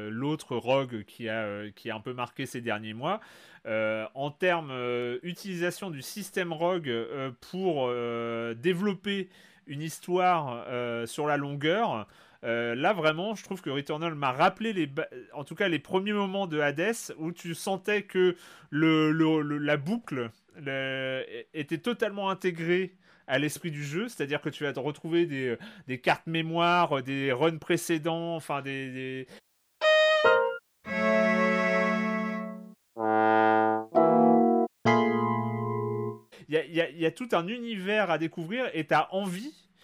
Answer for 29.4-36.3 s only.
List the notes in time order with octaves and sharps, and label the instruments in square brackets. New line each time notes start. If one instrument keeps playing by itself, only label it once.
[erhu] D#5
[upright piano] A#4 C5 F6
[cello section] F#3 A3 C#5 E5
[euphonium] A2
[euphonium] E3 [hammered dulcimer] A#3 E4 F#4
[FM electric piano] A#2 A3 F4 G#4 B5 C6